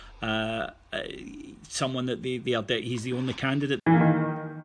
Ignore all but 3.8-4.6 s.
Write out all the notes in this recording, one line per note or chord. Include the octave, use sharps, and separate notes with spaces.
E3
A#3
D#3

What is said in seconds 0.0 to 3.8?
uh, uh, someone that they, they are. He's the only candidate.